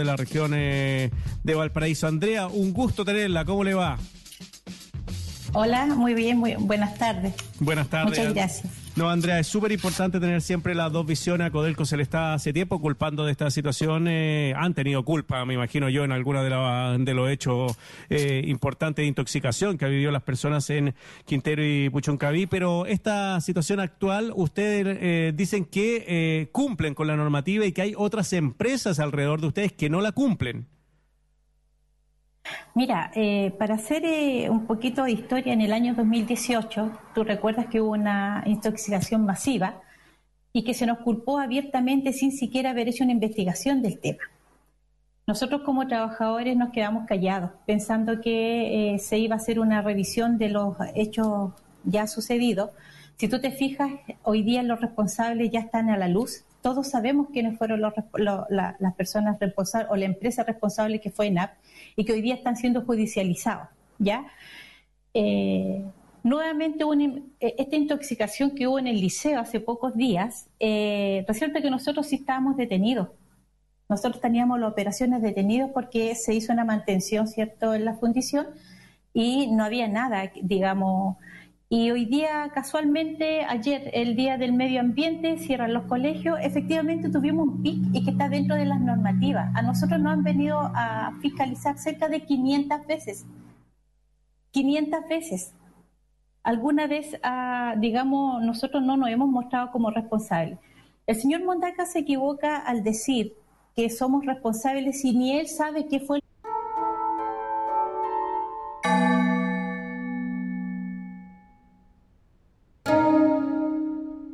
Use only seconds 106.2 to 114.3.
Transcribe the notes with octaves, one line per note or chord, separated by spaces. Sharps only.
A4 A#4
A3 E4 B4
A4 C#5 G5 C6
F#4 A4 D5
A5 A#5 C6
F#3 B3 G#5 A6 C#7
C#4 D#4